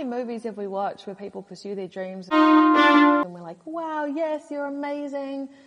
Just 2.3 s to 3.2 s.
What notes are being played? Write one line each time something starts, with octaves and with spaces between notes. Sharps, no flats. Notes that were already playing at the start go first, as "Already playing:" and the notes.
Already playing: D#4 F4
D4